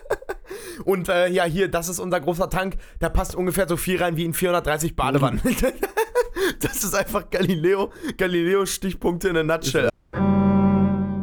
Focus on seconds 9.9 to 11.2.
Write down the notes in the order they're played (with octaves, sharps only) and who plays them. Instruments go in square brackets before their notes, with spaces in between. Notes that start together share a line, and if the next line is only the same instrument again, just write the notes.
[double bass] F#1 G3